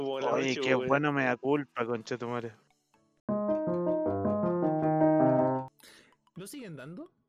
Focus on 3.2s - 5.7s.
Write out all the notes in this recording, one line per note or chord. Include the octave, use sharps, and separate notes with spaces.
G#3
D#4
F3
D#4
G2
G#3
F3
D#3
D#3
D#4
C3
C3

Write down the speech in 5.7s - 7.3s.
¿Lo siguen dando?